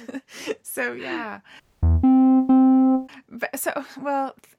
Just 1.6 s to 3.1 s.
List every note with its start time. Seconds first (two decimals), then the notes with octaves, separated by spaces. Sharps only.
1.83 E2
2.03 C4
2.49 C4